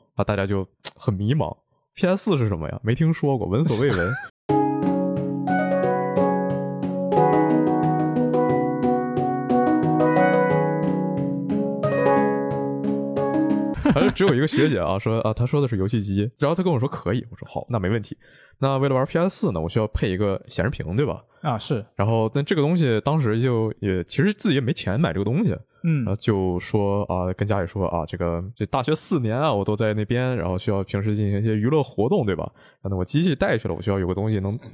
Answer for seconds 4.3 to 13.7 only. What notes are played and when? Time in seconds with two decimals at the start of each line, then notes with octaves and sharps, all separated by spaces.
4.49 C#3 D#4 G#4
4.82 F#3 C#4
5.17 C#3
5.47 F#3 C#4 F#5
5.59 D#5
5.71 C#5
5.83 C#3 F#4 B4
6.16 F#3 C#4 G#4 C#5
6.50 C#3
6.83 F#3 C#4
7.12 G#4
7.16 D#3 F#4 B4
7.33 D#4 G#4
7.50 B3 D#4
7.67 F#4
7.83 D#3 F#4
7.99 D#4
8.16 B3
8.33 F#4 B4
8.49 C#3 F#4
8.83 B3 F#4
9.17 C#3 F#4
9.50 B3 F#4
9.67 D#4
9.83 D#3 F#4
10.00 B4 D#5
10.16 F#3 C#4 C#5 F#5
10.33 B4 D#5
10.50 D#3 G#4 C#5
10.83 F#3 C#4
11.17 C#3
11.50 G#3 C#4
11.83 C#3 D#5
11.92 C#5
11.98 B4
12.06 G#4 C#5
12.16 G#3 C#4
12.51 C#3
12.84 G#3 C#4
13.16 C#3 G#4 C#5
13.34 D#4
13.50 G#3 C#4